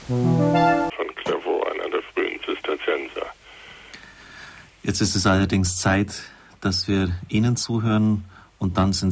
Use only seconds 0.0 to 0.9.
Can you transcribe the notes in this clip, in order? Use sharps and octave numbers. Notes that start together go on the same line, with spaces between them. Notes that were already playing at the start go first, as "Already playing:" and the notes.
B2
E3
D4
E3 F5 A5
D4